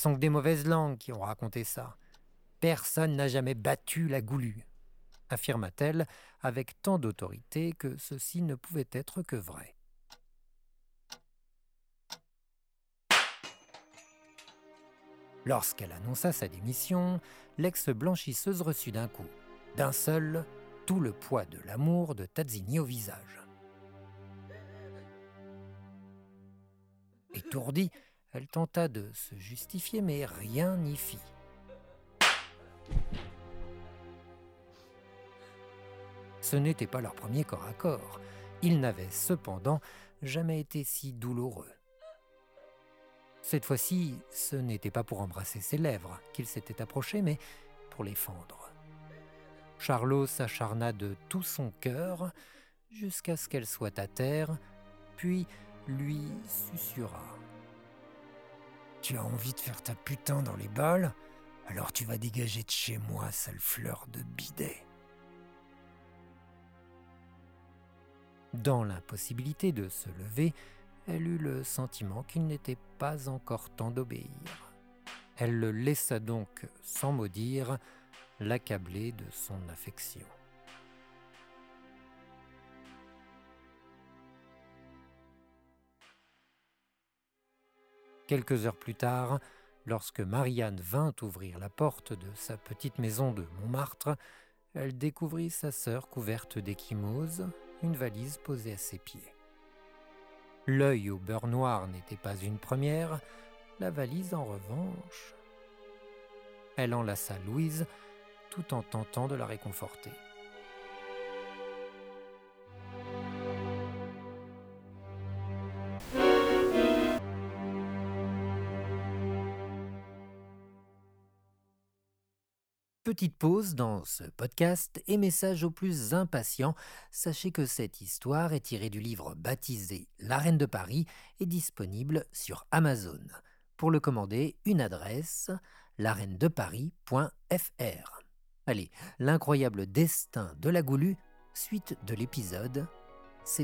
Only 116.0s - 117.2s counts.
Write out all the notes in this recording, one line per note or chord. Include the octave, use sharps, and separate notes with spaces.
C4 D4 F#4 A#4 C#5
A#3 B3 D#4 F4 E5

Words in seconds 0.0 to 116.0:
sont que des mauvaises langues qui ont raconté ça. Personne n'a jamais battu la goulue, affirma-t-elle avec tant d'autorité que ceci ne pouvait être que vrai. Lorsqu'elle annonça sa démission, l'ex-blanchisseuse reçut d'un coup, d'un seul, tout le poids de l'amour de Tazzini au visage. Étourdie, elle tenta de se justifier, mais rien n'y fit. Ce n'était pas leur premier corps à corps. Il n'avait cependant jamais été si douloureux. Cette fois-ci, ce n'était pas pour embrasser ses lèvres qu'il s'était approché, mais pour les fendre. Charlot s'acharna de tout son cœur jusqu'à ce qu'elle soit à terre, puis lui susurra. Tu as envie de faire ta putain dans les balles Alors tu vas dégager de chez moi, sale fleur de bidet. Dans l'impossibilité de se lever, elle eut le sentiment qu'il n'était pas encore temps d'obéir. Elle le laissa donc, sans mot dire, l'accabler de son affection. Quelques heures plus tard, lorsque Marianne vint ouvrir la porte de sa petite maison de Montmartre, elle découvrit sa sœur couverte d'échymoses, une valise posée à ses pieds. L'œil au beurre noir n'était pas une première, la valise en revanche. Elle enlaça Louise tout en tentant de la réconforter.